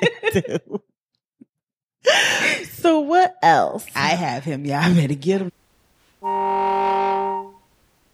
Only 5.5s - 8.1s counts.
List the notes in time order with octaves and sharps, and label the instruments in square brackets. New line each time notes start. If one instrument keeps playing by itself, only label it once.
[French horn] G3 [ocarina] A#5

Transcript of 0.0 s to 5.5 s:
they do. so what else? I have him. Yeah, I better get him.